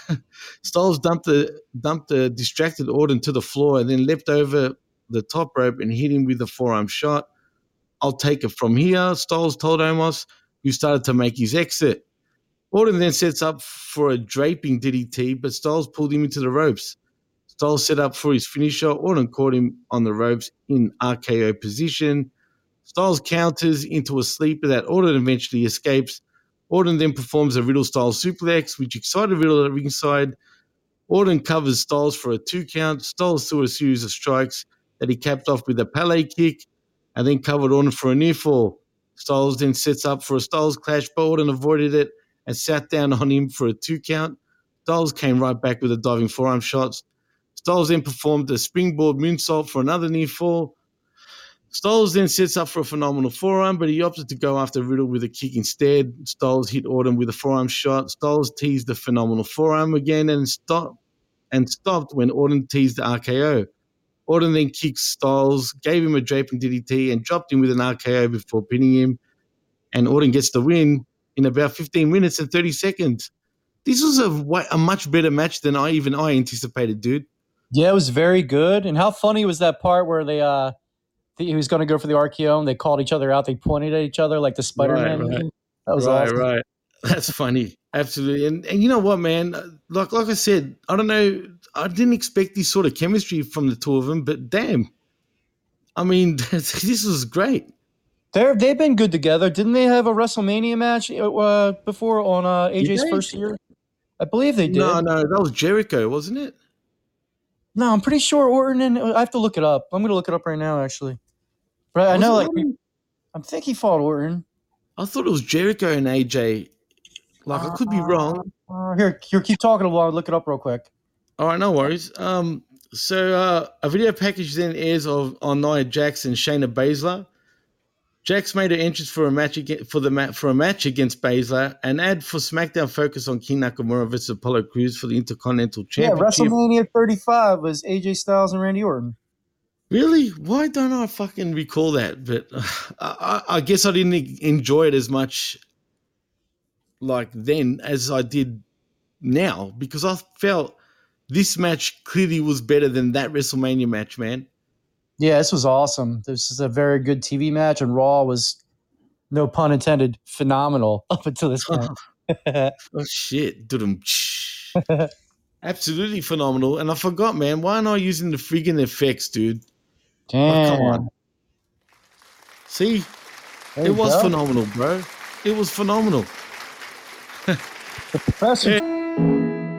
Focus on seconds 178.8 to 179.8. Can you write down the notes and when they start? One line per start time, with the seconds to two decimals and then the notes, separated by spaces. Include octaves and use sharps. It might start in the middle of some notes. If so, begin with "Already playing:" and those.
Already playing: E4
179.17 E3 A#3 C#4 G#4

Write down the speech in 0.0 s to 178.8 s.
Styles dumped the dumped the distracted Orton to the floor and then leapt over the top rope and hit him with a forearm shot. I'll take it from here, Styles told Omos, who started to make his exit. Orton then sets up for a draping DDT, but Styles pulled him into the ropes. Styles set up for his finisher. Orton caught him on the ropes in RKO position. Styles counters into a sleeper that Orton eventually escapes. Orton then performs a Riddle style suplex, which excited Riddle at ringside. Orton covers Styles for a two count. Styles threw a series of strikes that he capped off with a Pele kick and then covered Orton for a near fall. Styles then sets up for a Styles clash, but Orton avoided it and sat down on him for a two count. Styles came right back with a diving forearm shot. Styles then performed a springboard moonsault for another near fall. Styles then sets up for a phenomenal forearm, but he opted to go after Riddle with a kick instead. Styles hit Orton with a forearm shot. Styles teased the phenomenal forearm again and stopped and stopped when Orton teased the RKO. Orton then kicked Styles, gave him a draping DDT, and dropped him with an RKO before pinning him. And Orton gets the win in about 15 minutes and 30 seconds. This was a, a much better match than I even I anticipated, dude. Yeah, it was very good. And how funny was that part where they uh he was going to go for the RKO and they called each other out. They pointed at each other like the Spider Man. Right, right. That was right, awesome. right. That's funny. Absolutely. And and you know what, man? Like like I said, I don't know. I didn't expect this sort of chemistry from the two of them, but damn. I mean, this was great. They're they've been good together. Didn't they have a WrestleMania match uh, before on uh, AJ's first year? I believe they did. No, no, that was Jericho, wasn't it? No, I'm pretty sure Orton and I have to look it up. I'm gonna look it up right now, actually. But I Was know, like, Orton? I think he fought Orton. I thought it was Jericho and AJ. Like I could be wrong. Uh, here, here, keep talking while I look it up real quick. All right, no worries. Um, so uh, a video package then airs of on Nia Jax and Shayna Baszler. Jax made her entrance for a match against, for the for a match against Baszler. An ad for SmackDown focus on King Nakamura versus Apollo Crews for the Intercontinental Yeah, Championship. WrestleMania 35 was AJ Styles and Randy Orton. Really? Why don't I fucking recall that? But uh, I, I guess I didn't enjoy it as much like then as I did now because I felt this match clearly was better than that WrestleMania match, man. Yeah, this was awesome. This is a very good TV match, and Raw was, no pun intended, phenomenal up until this point. Oh shit. Absolutely phenomenal. And I forgot, man. Why am I using the friggin' effects, dude? Damn. Oh, come on. See, There it was go. phenomenal, bro. It was phenomenal. The professor.